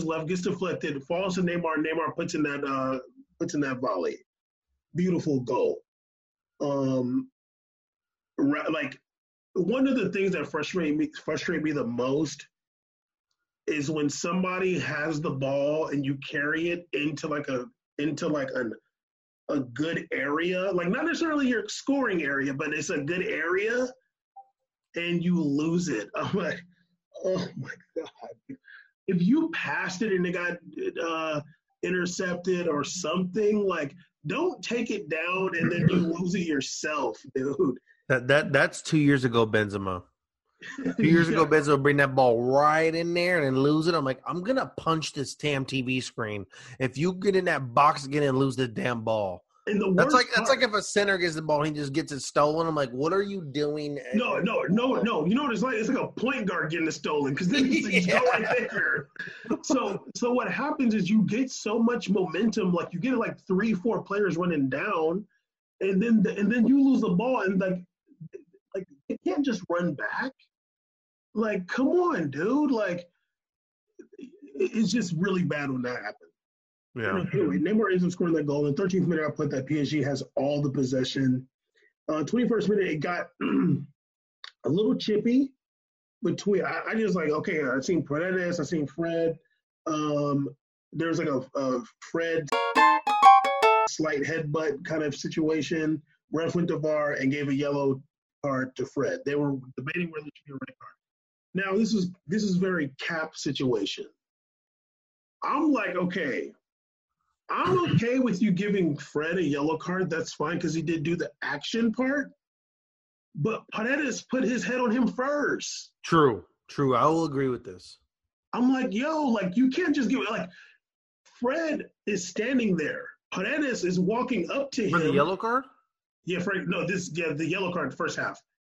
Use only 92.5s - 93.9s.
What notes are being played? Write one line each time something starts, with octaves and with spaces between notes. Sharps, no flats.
A#4 C#5 F5
D#4 C5 A5 C6
G#5 D#6
G5 C6 C#6
C#5
A4 E5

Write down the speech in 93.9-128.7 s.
slight headbutt kind of situation. Ref went to VAR and gave a yellow card to Fred. They were debating whether it should be a red card. Now this is this is very cap situation. I'm like okay. I'm okay with you giving Fred a yellow card. That's fine because he did do the action part. But Paredes put his head on him first. true, true. I will agree with this. I'm like, yo, like you can't just give it. Like Fred is standing there. Paredes is walking up to For him. the yellow card? Yeah, Fred. No, this yeah the yellow card first half.